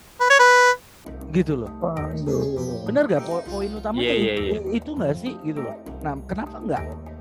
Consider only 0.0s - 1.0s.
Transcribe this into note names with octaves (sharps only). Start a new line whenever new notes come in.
B4
C#5
B4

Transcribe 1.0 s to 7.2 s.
gitu loh. Bener gak Po- poin utama Iya, tuh iya, itu, itu nggak sih? Gitu loh. Nah kenapa nggak